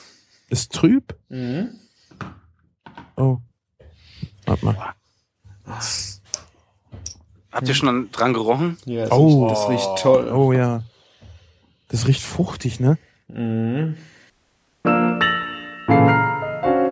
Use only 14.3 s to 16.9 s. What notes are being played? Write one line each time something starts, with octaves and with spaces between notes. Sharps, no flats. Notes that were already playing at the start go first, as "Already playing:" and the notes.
F3 A#3 D4 E6 E7
E6 A6 A#6 F7 F#7
A#2 C#3 E3 A4 F5 C7
A#5 F6 C7
D#5
C#4 D4 F#4 C5 F5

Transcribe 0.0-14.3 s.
ist trüb. Mhm. Oh, warte mal. Habt ihr schon an- dran gerochen? Ja, das, Oh. riecht, das riecht toll. Oh ja. Das riecht fruchtig, ne? Mhm.